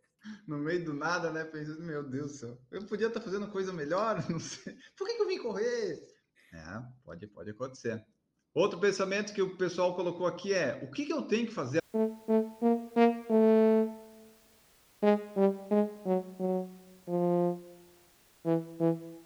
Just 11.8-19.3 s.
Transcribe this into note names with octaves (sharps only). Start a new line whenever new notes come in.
A3
A3
A#3
A#3
A3
G#3
G3
G#3
F#3
F#3
F3
E3
E3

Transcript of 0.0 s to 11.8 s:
No meio do nada, né? Pensando, meu Deus do céu, eu podia estar fazendo coisa melhor, não sei. Por que, que eu vim correr? É, pode, pode acontecer. Outro pensamento que o pessoal colocou aqui é: o que, que eu tenho que fazer